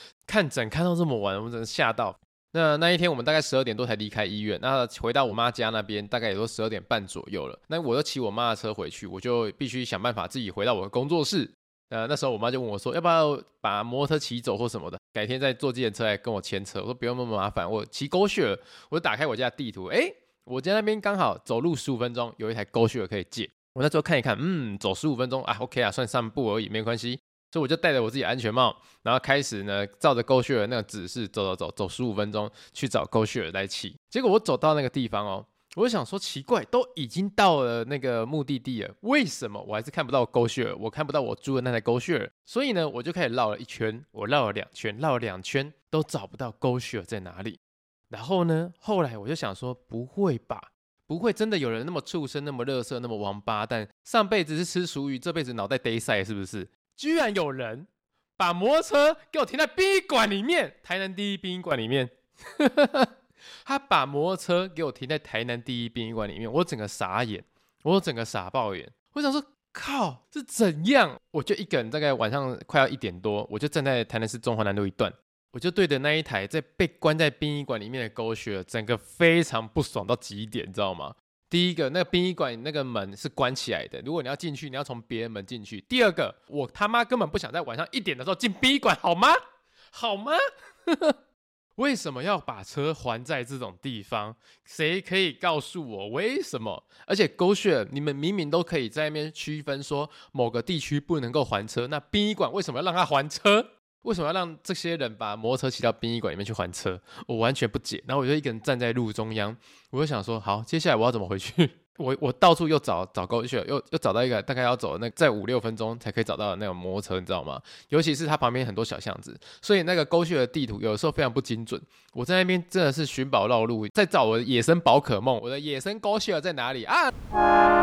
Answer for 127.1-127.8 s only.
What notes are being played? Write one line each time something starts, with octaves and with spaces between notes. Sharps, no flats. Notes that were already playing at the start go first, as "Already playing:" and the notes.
G#3 D4 F4 G#5